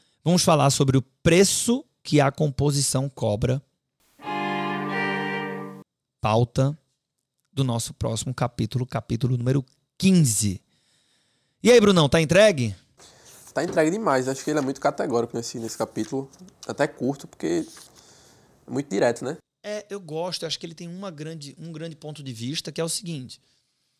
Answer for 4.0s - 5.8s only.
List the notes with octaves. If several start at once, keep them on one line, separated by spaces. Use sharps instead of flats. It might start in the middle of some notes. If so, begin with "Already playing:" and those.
D3 G3 F4 G#4
G4 A#4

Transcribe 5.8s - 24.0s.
pauta do nosso próximo capítulo, capítulo número 15. E aí, Brunão, tá entregue? Tá entregue demais. Acho que ele é muito categórico nesse, nesse capítulo. Até curto, porque é muito direto, né? É, eu gosto. Acho que ele tem uma grande, um grande ponto de vista, que é o seguinte.